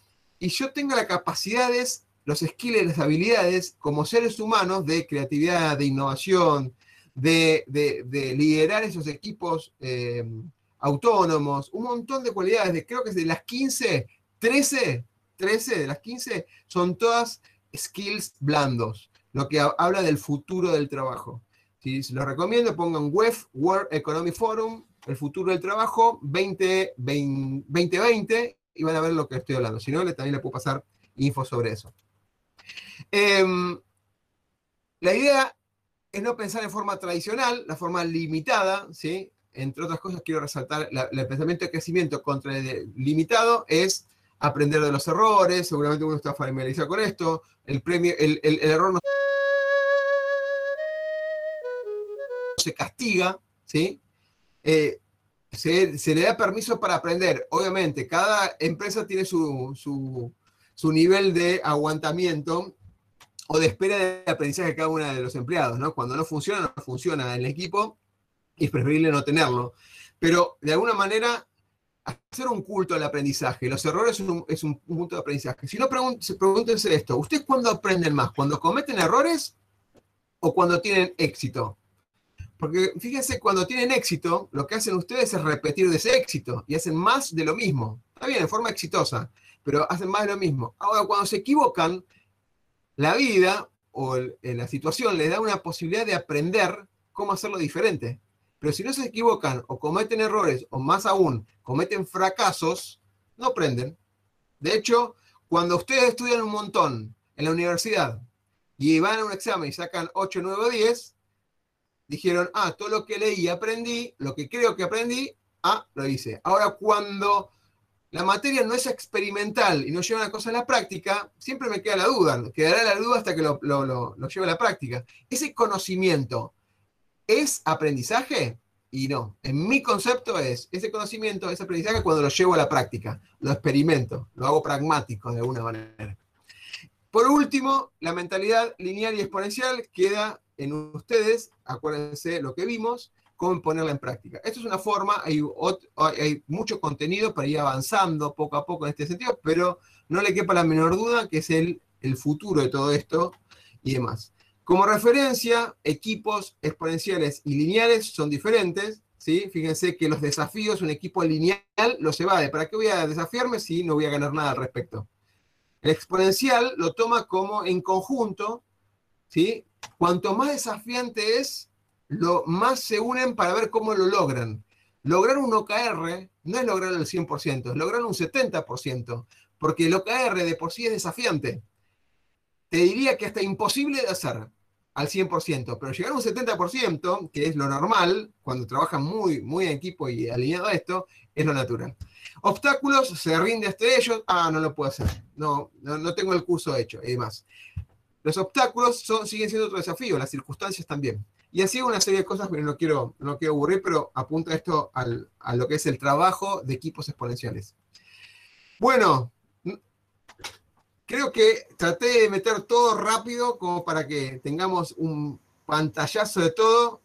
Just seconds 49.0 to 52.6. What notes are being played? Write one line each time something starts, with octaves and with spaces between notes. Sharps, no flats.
C#5
D#5
B4
G#4
G#4
C#5
B4